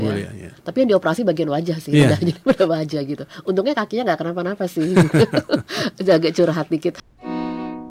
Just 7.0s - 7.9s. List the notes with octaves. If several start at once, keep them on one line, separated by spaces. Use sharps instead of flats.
F3 B3 D#4 F#4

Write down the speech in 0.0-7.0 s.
Boleh, ya. Tapi yang dioperasi bagian wajah sih, yeah. jadi pada wajah gitu. Untungnya kakinya nggak kenapa-napa sih. agak curhat dikit.